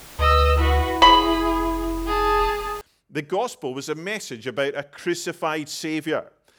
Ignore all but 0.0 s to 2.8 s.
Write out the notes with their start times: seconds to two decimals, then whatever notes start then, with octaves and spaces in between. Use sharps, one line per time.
0.19 D2 B4 D#5 E6
0.57 E4 F#4 B4
1.02 F1 G#4 B5
2.06 G#4 A5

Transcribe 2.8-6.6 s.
The gospel was a message about a crucified Savior.